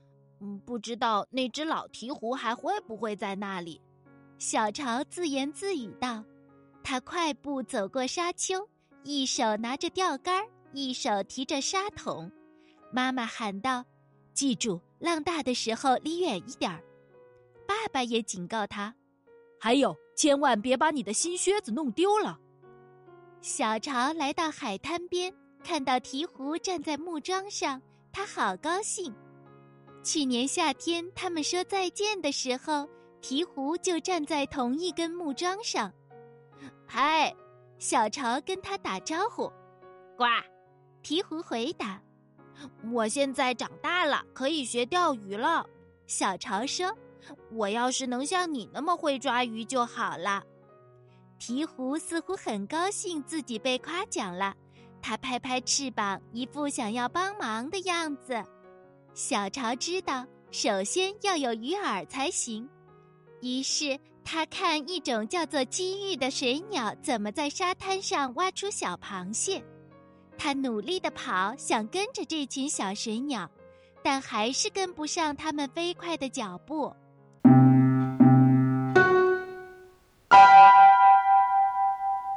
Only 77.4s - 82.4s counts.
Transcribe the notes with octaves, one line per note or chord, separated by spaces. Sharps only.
C3
C3
F#4
G5 B5 F6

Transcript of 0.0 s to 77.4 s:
嗯，不知道那只老鹈鹕还会不会在那里？小潮自言自语道。他快步走过沙丘，一手拿着钓竿，一手提着沙桶。妈妈喊道：“记住，浪大的时候离远一点儿。”爸爸也警告他：“还有，千万别把你的新靴子弄丢了。”小巢来到海滩边，看到鹈鹕站在木桩上，他好高兴。去年夏天他们说再见的时候，鹈鹕就站在同一根木桩上。嗨，小巢跟他打招呼。呱，鹈鹕回答：“我现在长大了，可以学钓鱼了。”小巢说：“我要是能像你那么会抓鱼就好了。”鹈鹕似乎很高兴自己被夸奖了，它拍拍翅膀，一副想要帮忙的样子。小巢知道，首先要有鱼饵才行，于是。他看一种叫做机遇的水鸟怎么在沙滩上挖出小螃蟹，他努力的跑，想跟着这群小水鸟，但还是跟不上它们飞快的脚步。